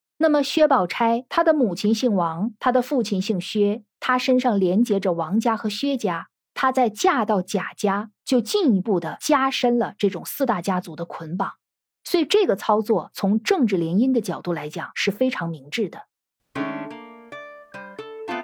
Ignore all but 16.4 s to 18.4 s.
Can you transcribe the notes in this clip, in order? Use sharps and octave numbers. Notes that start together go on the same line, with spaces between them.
D#3 G#3 A3 C#4 D4
A#3
D5
G3 C5
A4
A3 B3 C4 F4 A5